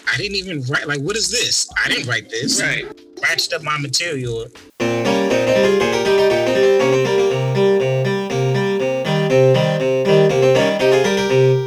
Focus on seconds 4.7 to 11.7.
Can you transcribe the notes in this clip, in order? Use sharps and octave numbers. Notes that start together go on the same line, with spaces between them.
A#2 C4
G3 A#3 C#4
A#2 C4 D#4
C4 D#4
G3
F4 G#4
A#2 G#4 C5
G4 A#4
G3 D#4 G4
D#4 G4
A#2 D#4 G4
C4 D#4
G3
C4
C3 A#3 C#4
C4
G3 A#3
A#3
C3
G3
C3
G3
C3 A#3
G3
C3
D#3 G3
C3 C4
D#3 G3
C3
D#3 G3
C3 A#3
C4
D#3 G3 A#3 C#4
C3 D#4 G4
F4 G#4
G3 G4 A#4
G4 A#4
C3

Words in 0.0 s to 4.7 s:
I didn't even write. Like, what is this? I didn't write this. Right. Scratched up my material